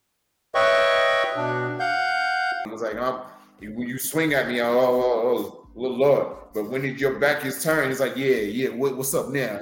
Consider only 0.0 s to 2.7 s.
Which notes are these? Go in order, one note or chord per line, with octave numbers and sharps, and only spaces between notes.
B4 C#5 D#5 E5 G5 C#6
B2 D4
F5 F#5 G6